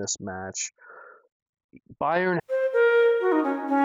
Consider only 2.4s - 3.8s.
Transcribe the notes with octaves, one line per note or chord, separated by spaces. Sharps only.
C5
A#4
F#4
D#4
C#4
C#4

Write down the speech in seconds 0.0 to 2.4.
this match, Bayern